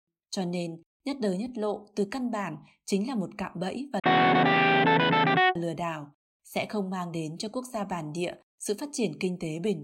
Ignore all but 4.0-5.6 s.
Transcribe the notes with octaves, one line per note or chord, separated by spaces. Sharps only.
E2 C#3 F#4
F#4
G4
A4
B4
A4
G4
F#4